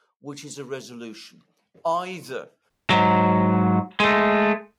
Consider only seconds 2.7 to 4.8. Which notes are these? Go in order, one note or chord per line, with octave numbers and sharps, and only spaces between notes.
G#2 F#3
G#3 A3